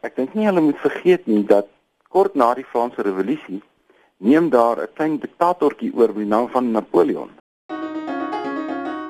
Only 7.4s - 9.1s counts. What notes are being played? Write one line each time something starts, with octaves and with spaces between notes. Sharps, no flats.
D#4 F#4
D#4
D#4
C#4 F4
D#4 F#4
F4 G#4
C#4
D#4
C#4 F4
D#4 F#4